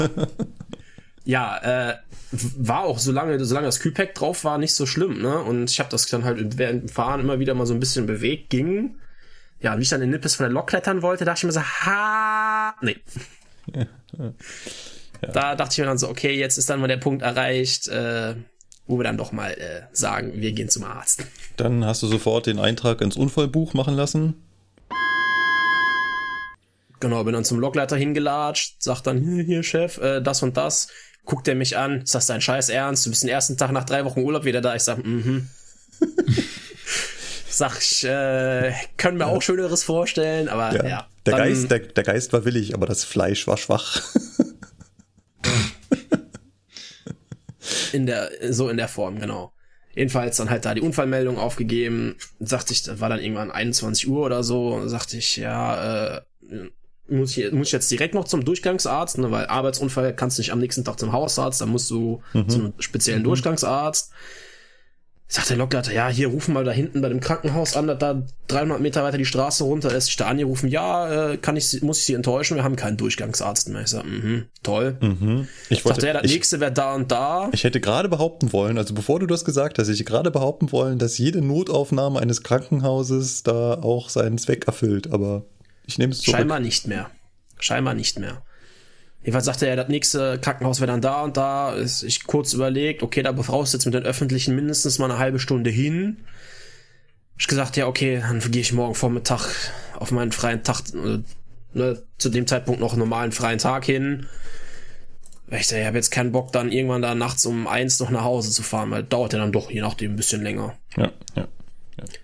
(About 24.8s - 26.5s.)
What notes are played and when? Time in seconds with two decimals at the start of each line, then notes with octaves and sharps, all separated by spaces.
24.93 C6 G#6